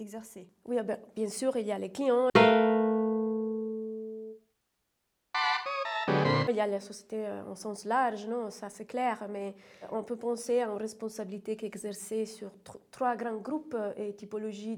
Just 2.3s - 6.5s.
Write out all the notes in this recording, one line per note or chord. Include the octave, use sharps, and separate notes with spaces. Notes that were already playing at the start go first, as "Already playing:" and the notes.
A3 A#4 B4 F5
F#5 A5 B5 C6 D6
C#5 D#6
E5 A5 A#5
D3 F#3 G#3 B3 G4
A#2 D3 C4 B5 C6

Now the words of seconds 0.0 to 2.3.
exercée. Oui, ah ben, bien sûr, il y a les clients,